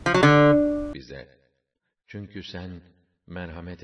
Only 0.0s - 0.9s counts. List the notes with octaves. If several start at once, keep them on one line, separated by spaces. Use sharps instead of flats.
F3
F#3
D3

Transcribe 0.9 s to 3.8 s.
bize. Çünkü sen, merhamet